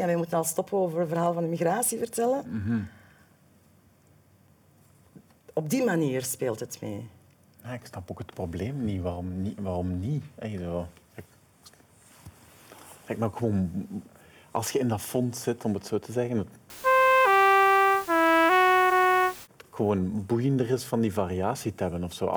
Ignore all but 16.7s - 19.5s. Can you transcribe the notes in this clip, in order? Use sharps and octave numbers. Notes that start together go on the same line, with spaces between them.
C5
G4
E4
F#4
F#4